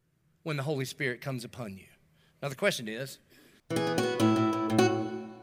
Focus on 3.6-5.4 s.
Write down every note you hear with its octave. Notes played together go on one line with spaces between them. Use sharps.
E3
G#4
B3
F#4
B3
A2 E4
A2
A2
A2
F#4